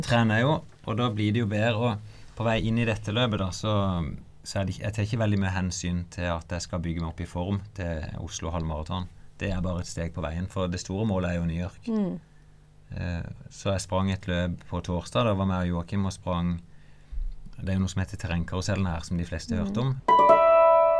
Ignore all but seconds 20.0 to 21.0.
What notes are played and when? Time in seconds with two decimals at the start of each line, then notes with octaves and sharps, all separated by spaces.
20.08 B5
20.19 D5
20.29 E5